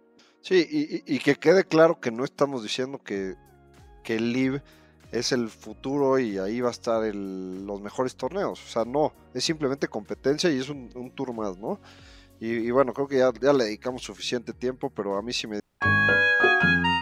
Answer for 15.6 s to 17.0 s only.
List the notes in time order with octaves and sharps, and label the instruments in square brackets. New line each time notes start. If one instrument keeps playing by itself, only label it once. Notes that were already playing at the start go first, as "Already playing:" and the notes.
[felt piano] G#1 C#6 [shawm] G#5
[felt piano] B4 D5 F6
F#4 F5 D#6
F2 F6 D#7
[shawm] A#5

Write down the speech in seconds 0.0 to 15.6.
Sí, y, que quede claro que no estamos diciendo que, que Liv es el futuro y ahí va a estar los mejores torneos. O sea, no, es simplemente competencia y es un, tour más, ¿no? Y, bueno, creo que ya, ya, le dedicamos suficiente tiempo, pero a mí sí me